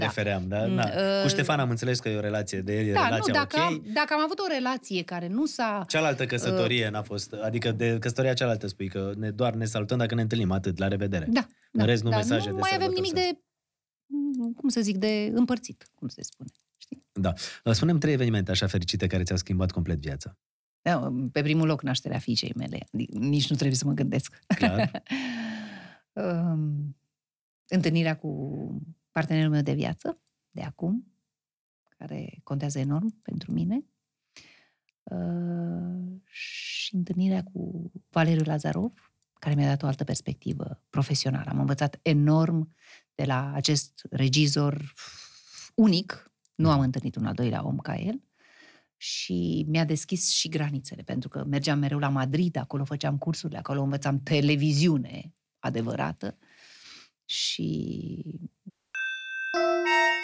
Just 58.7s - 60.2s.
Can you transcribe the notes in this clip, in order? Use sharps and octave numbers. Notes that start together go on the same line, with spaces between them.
G6 E7
F4 E5
A#5 C#7 E7